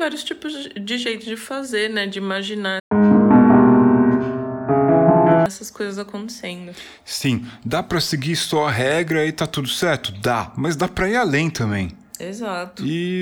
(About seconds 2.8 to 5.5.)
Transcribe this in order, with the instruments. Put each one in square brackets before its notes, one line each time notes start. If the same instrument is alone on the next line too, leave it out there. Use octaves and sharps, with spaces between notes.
[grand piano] G#2
A#2
B2
C3
C#3
E3
F3
E3